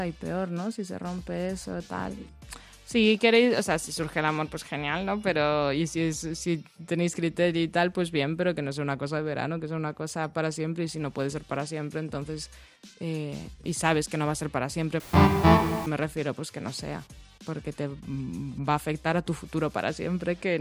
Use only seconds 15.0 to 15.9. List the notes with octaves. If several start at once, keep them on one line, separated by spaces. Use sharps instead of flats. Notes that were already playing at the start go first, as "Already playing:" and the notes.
F2 D3 G3
E2 E3 A3